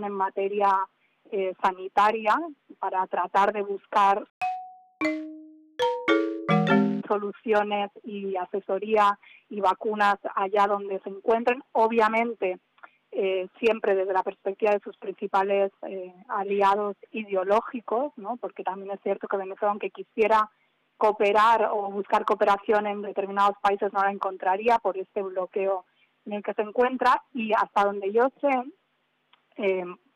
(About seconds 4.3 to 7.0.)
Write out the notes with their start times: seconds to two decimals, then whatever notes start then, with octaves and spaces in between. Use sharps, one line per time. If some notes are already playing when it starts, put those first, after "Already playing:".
4.41 F#5
5.01 D#4 D#5
5.79 B4 A#5
6.08 E4 G#4 A4 C#5
6.49 E3 G#3 A#4 F#5
6.67 G#3 C4 G4 C#5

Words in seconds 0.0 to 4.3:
en materia eh, sanitaria para tratar de buscar